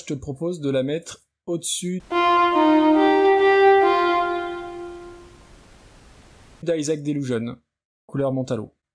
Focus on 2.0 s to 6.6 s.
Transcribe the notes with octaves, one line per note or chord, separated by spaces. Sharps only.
F4
D#4
G4
G4
F4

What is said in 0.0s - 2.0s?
te propose de la mettre au-dessus